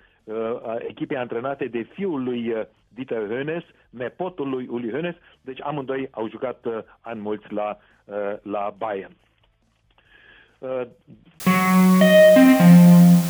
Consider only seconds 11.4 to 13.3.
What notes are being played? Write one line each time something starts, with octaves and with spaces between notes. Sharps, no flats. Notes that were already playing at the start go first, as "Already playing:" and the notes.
F#3
D#5
C4
F3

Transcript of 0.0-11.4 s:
uh, echipei antrenate de fiul lui uh, Dieter Hönes, nepotul lui Uli Hönes, deci amândoi au jucat uh, ani mulți la, uh, la Bayern. Uh,